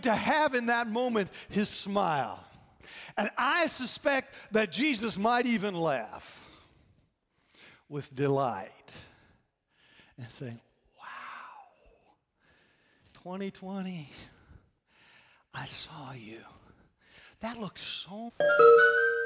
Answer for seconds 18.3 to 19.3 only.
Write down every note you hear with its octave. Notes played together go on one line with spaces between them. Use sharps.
D5
F6
A#4 E6
F#6
G6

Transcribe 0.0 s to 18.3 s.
to have in that moment His smile. And I suspect that Jesus might even laugh with delight and say, Wow, 2020, I saw you. That looks so